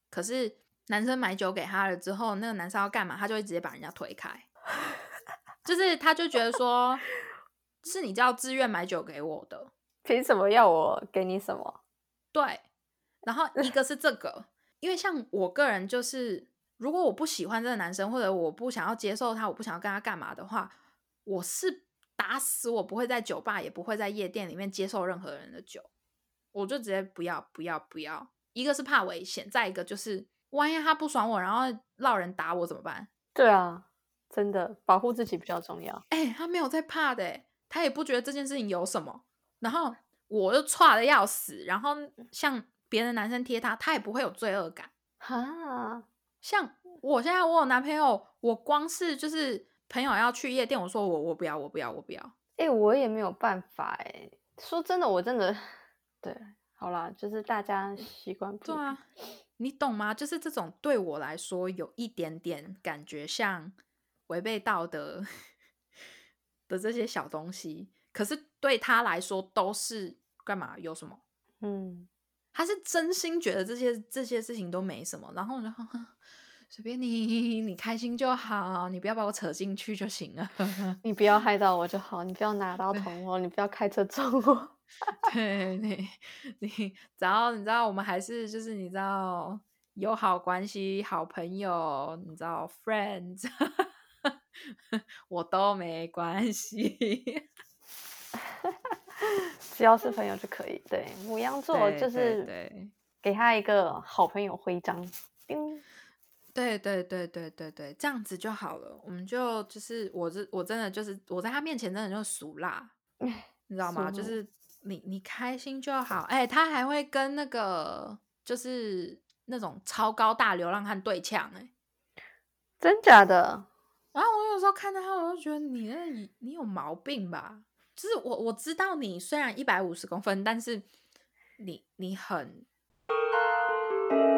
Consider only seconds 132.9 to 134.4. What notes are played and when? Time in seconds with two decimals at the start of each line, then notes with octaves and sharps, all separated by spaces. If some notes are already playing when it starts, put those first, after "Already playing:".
133.09 A4 A#4 G5 C#6 D#6 F6
133.32 F5 A5 A#5 C6 F#6
133.69 A4
133.90 G4
134.10 C#4 A4 A#4 D#5 E5 G#5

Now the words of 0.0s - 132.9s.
可是男生买酒给他了之后，那个男生要干嘛，他就会直接把人家推开，就是他就觉得说，是你叫自愿买酒给我的，凭什么要我给你什么？对，然后一个是这个，因为像我个人就是，如果我不喜欢这个男生，或者我不想要接受他，我不想要跟他干嘛的话，我是打死我不会在酒吧，也不会在夜店里面接受任何人的酒，我就直接不要不要不要。一个是怕危险，再一个就是万一他不爽我，然后闹人打我怎么办？对啊，真的保护自己比较重要。哎、他没有在怕的、欸，他也不觉得这件事情有什么，然后我就差的要死，然后像别的男生贴他，他也不会有罪恶感。哈，像我现在我有男朋友，我光是就是朋友要去夜店，我说我我不要我不要我不要，哎、我也没有办法哎、说真的，我真的对，好啦，就是大家习惯不。对啊，你懂吗？就是这种对我来说有一点点感觉像违背道德的这些小东西，可是对他来说都是干嘛？有什么？嗯，他是真心觉得这些这些事情都没什么，然后然后随便你， 你开心就好，你不要把我扯进去就行了。你不要害到我就好，你不要拿刀捅我，你不要开车撞我。对你，你只要你知道，我们还是就是你知道 友好关系、好朋友，你知道 friends，我都没关系。只要是朋友就可以。对，母羊座就是对给他一个好朋友徽章。叮，对对对对对对，这样子就好了。我们就就是我这我真的就是我在他面前真的就是俗辣，你知道吗？就是你你开心就好。哎、他还会跟那个就是那种超高大流浪汉对呛哎、真假的？然后我有时候看到他，我就觉得你那你你有毛病吧？就是我我知道你虽然一百五十公分，但是你你很